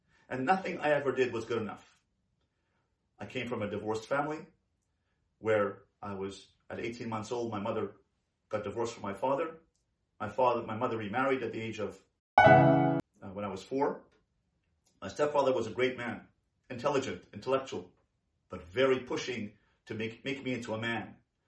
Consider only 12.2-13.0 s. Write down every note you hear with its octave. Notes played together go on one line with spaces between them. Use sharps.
F#5
C#3 E3 E5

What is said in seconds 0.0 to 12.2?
And nothing I ever did was good enough. I came from a divorced family where I was at 18 months old. My mother got divorced from my father. My father, my mother remarried at the age of